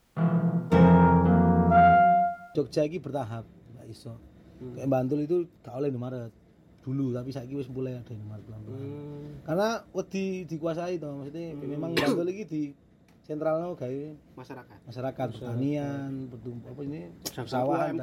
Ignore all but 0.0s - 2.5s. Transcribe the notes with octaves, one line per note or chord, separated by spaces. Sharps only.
B2 E3 F3
F2 C3 E3 F3 A#4 E5
F#3 A#3
F5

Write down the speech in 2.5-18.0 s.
Jogja iki bertahap nggak iso. Kayak Bantul itu gak oleh Indomaret. Dulu tapi saiki wis mulai ada Indomaret pelan-pelan. Hmm. karena wedi dikuasai toh maksudnya memang Bantul iki di sentralnya gawe Masyarakat. masyarakat pertanian pertum apa ini? persawahan UMKM.